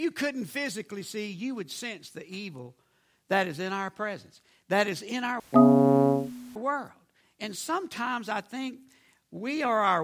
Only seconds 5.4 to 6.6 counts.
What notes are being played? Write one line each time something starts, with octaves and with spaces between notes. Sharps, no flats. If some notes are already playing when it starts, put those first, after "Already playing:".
C#3 B3 E5 D#6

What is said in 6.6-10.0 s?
world. And sometimes I think we are our